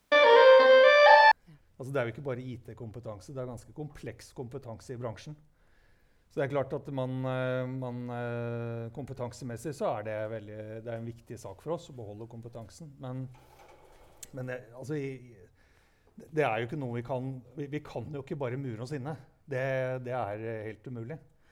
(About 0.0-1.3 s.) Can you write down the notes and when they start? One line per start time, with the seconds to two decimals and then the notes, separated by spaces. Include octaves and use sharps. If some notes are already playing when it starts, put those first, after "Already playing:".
0.12 D5
0.24 A#4
0.36 C5
0.59 C5
0.84 D5
1.07 A5